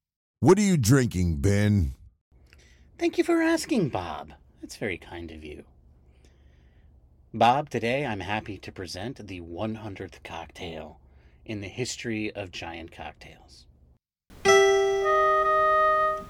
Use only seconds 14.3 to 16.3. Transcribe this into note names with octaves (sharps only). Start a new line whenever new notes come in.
G4 E5
D#5
D#5